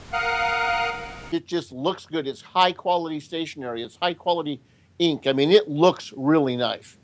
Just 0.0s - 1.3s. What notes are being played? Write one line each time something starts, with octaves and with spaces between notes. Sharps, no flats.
A#4 F5 F#5 D#6 F6 F#6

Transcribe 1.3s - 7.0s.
It just looks good. It's high quality stationery. It's high quality ink. I mean, it looks really nice.